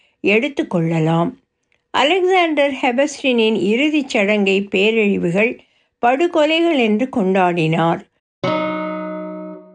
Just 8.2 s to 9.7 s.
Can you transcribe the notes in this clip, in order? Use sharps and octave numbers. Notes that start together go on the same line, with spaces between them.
F#3 D#4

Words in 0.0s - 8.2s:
எடுத்து கொள்ளலாம். அலெக்சாண்டர் ஹெபஸ்டினின் இறுதிச் சடங்கை பேரழிவுகள் படுகொலைகள் என்று கொண்டாடினார்.